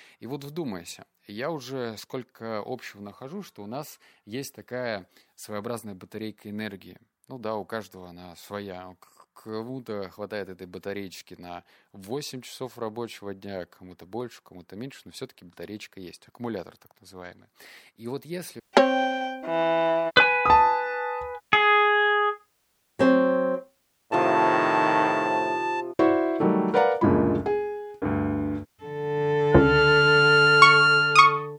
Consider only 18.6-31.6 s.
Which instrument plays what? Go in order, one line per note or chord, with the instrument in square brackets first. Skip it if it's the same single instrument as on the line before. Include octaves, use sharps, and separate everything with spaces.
[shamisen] C4 C#5 [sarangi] G5
[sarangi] E3
[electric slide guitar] B4 G#5
[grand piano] A5 D#6
[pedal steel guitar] G#4
[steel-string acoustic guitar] F#3 C4
[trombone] A2 [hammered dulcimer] C3 F3 [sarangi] D#3 [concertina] A5
[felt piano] E4 F#4 C5 D5 E5 C#6
D#3 F#3 G3 A3
A#4 B4 D5 F5 F#5 A#5
F#1 D2 A#2 F3 G#3 B5
G#4
D2 G2
[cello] D3 A4
[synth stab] C#2 [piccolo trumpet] F6
[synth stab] C#6
C#6 D#6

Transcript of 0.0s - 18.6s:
И вот вдумайся, я уже сколько общего нахожу, что у нас есть такая своеобразная батарейка энергии– ну да, у каждого она своя. Кому-то хватает этой батареечки на 8 часов рабочего дня, кому-то больше, кому-то меньше, но все-таки батареечка есть, аккумулятор так называемый. И вот если